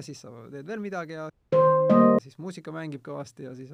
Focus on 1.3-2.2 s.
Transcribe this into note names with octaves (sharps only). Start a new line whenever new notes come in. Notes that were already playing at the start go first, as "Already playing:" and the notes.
D#3 C5
G3 A#3 D#5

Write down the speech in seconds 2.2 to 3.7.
siis muusika mängib kõvasti ja siis